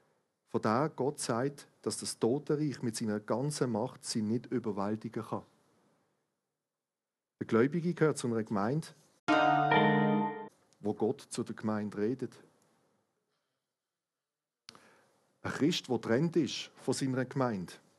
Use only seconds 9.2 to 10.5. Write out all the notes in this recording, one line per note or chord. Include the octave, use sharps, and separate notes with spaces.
D3 D#4 F5 F#5
G#3 A4 A#4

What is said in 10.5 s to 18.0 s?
wo Gott zu der Gemeinde redet. Ein Christ, der trennt ist von seiner Gemeinde,